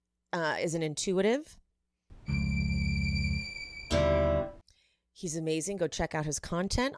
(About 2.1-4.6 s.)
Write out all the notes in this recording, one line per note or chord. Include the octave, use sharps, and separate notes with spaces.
F1 C#2 D7
D#2 B2 D3 G3 E4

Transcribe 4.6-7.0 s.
He's amazing. Go check out his content.